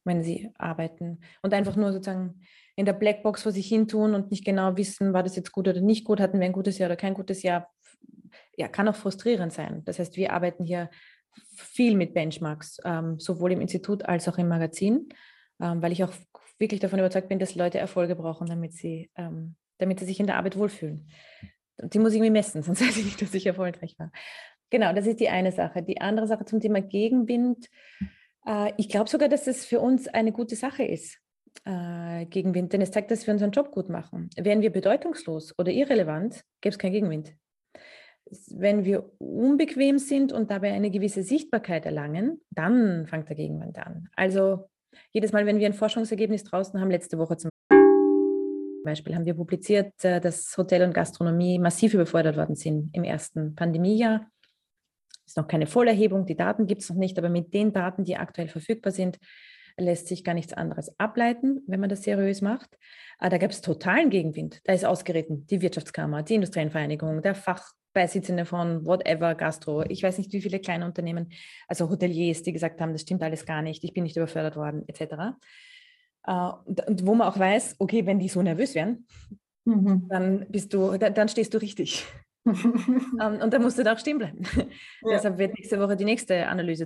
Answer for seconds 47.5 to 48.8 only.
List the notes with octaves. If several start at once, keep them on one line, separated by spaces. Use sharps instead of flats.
D4 E4 G4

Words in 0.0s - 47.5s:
wenn sie arbeiten und einfach nur sozusagen in der Blackbox vor sich hin tun und nicht genau wissen, war das jetzt gut oder nicht gut, hatten wir ein gutes Jahr oder kein gutes Jahr. Ja, kann auch frustrierend sein. Das heißt, wir arbeiten hier viel mit Benchmarks, ähm, sowohl im Institut als auch im Magazin, ähm, weil ich auch wirklich davon überzeugt bin, dass Leute Erfolge brauchen, damit sie, ähm, damit sie sich in der Arbeit wohlfühlen. Und die muss ich irgendwie messen, sonst weiß ich nicht, dass ich erfolgreich war. Genau, das ist die eine Sache. Die andere Sache zum Thema Gegenwind. Äh, ich glaube sogar, dass es für uns eine gute Sache ist, äh, Gegenwind, denn es zeigt, dass wir unseren Job gut machen. Wären wir bedeutungslos oder irrelevant, gäbe es keinen Gegenwind. Wenn wir unbequem sind und dabei eine gewisse Sichtbarkeit erlangen, dann fängt der Gegenwind an. Also jedes Mal, wenn wir ein Forschungsergebnis draußen haben, letzte Woche zum